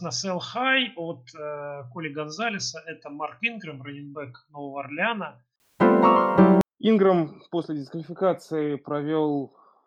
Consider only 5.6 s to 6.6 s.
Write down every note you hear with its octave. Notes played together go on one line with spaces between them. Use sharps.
G3 A3 B3 C4 F4 A4
F5 A#5 C#6 D6 E6
C6 F6
F#3 G3 E4 G4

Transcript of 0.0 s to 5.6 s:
на Sell High от э, Коли Гонзалеса. Это Марк Ингрэм, раненбэк Нового Орлеана.